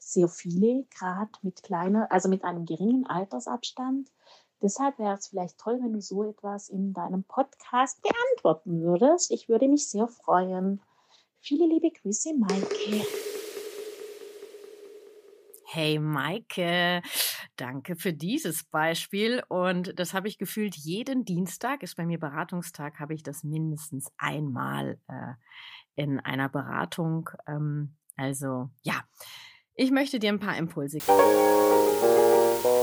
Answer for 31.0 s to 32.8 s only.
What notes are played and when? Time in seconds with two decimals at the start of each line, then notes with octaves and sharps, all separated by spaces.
31.08 G2 G5 A#5
31.19 A#4 C#5
31.24 G#2
31.71 G4 A#4
31.86 G#4
32.01 A#2 G4
32.17 G#4
32.33 G4 A#4
32.64 B2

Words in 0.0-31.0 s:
sehr viele, gerade mit kleiner, also mit einem geringen Altersabstand. Deshalb wäre es vielleicht toll, wenn du so etwas in deinem Podcast beantworten würdest. Ich würde mich sehr freuen. Viele liebe Grüße, Maike. Hey Maike, danke für dieses Beispiel. Und das habe ich gefühlt jeden Dienstag, ist bei mir Beratungstag, habe ich das mindestens einmal äh, in einer Beratung. Ähm, also ja, ich möchte dir ein paar Impulse